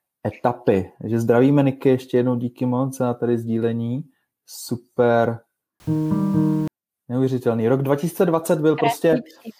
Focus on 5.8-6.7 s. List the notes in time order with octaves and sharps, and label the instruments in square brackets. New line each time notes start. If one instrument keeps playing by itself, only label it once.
[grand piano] D#3
G3
D#3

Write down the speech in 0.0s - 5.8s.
etapy. Takže zdravíme Niky, ještě jednou díky moc za tady sdílení. Super,